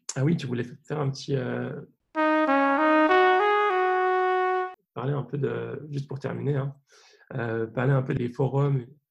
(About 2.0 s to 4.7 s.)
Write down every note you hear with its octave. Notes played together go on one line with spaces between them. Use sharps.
D#4
C#4
D#4
F#4
G#4
F#4